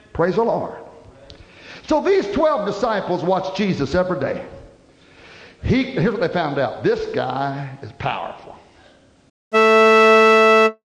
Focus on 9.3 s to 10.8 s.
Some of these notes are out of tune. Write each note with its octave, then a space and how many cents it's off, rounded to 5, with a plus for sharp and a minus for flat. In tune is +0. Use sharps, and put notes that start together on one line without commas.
A3 +5 E5 +0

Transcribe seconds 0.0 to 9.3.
Praise the Lord. So these 12 disciples watched Jesus every day. He, here's what they found out. This guy is powerful.